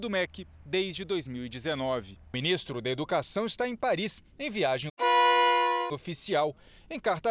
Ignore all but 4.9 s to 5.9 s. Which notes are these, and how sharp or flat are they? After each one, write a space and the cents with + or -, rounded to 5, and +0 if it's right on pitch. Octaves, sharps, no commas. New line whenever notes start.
F4 +15 B4 -15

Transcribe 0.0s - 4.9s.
do MEC desde 2019. O ministro da Educação está em Paris, em viagem